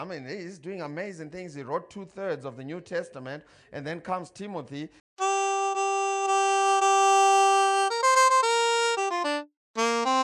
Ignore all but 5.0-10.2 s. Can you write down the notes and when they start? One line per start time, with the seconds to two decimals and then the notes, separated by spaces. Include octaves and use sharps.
5.21 G4
5.75 G4
6.27 G4
6.81 G4
7.90 A#4
8.03 C5
8.16 C5
8.30 C5
8.43 A#4
8.97 G4
9.11 F4
9.24 D4
9.77 A#3
10.05 C4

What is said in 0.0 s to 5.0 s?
I mean, he's doing amazing things. He wrote two thirds of the New Testament, and then comes Timothy.